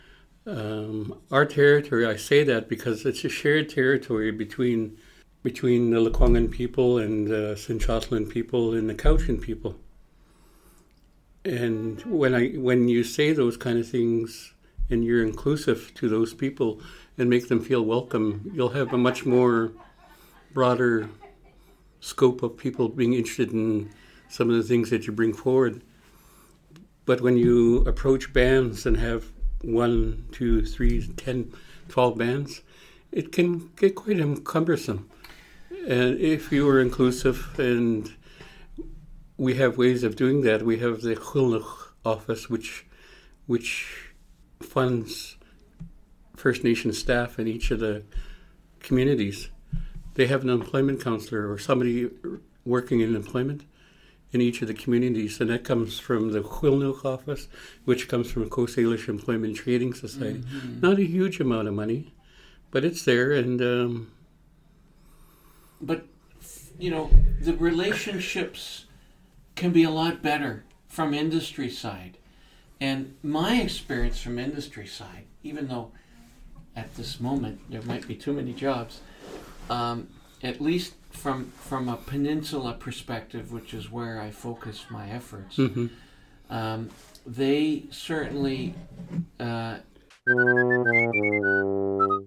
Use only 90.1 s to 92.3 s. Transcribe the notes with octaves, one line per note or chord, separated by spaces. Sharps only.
B2 G6
F#6
G6
G#6
A6
A#2 G6
C7
C#7
G#2 D7
C#7
C7
G2 F#6
E6
D#6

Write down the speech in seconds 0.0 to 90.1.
um, our territory, I say that because it's a shared territory between between the Lekwungen people and the Sinchotlan people and the Cowichan people. And when I when you say those kind of things and you're inclusive to those people and make them feel welcome, you'll have a much more broader scope of people being interested in some of the things that you bring forward. But when you approach bands and have one, two, three, ten, twelve bands, it can get quite cumbersome. And if you are inclusive, and we have ways of doing that, we have the Chulnuch office, which which funds First Nation staff in each of the communities. They have an employment counselor or somebody working in employment in each of the communities, and that comes from the Chulnuch office, which comes from Coast Salish Employment Training Society. Not a huge amount of money, but it's there, and um, But you know, the relationships can be a lot better from industry side. And my experience from industry side, even though at this moment there might be too many jobs, um, at least from from a peninsula perspective, which is where I focus my efforts, mhm. um, they certainly, uh,